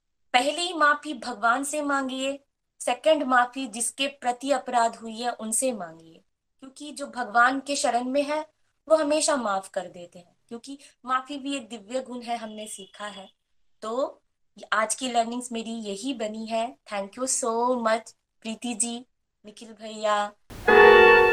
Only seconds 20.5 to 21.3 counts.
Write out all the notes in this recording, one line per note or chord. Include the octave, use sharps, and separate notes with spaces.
A3 F#4 G#4 A#4 B4 A5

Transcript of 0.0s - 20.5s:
पहले ही माफ़ी भगवान से मांगिए सेकंड माफ़ी जिसके प्रति अपराध हुई है, उनसे मांगिए। क्योंकि जो भगवान के शरण में है, वो हमेशा माफ़ कर देते हैं। क्योंकि माफ़ी भी एक दिव्य गुण है, हमने सीखा है। तो आज की लर्निंग्स मेरी यही बनी है। Thank you so much Preeti ji. Nikhil भैया